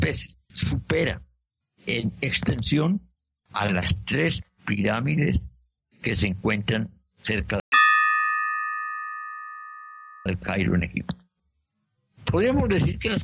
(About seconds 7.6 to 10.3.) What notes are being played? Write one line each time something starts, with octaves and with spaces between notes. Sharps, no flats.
D6 D#6 A6 A#6 D#7 E7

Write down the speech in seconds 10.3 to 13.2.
del Cairo en Egipto. Podríamos decir que las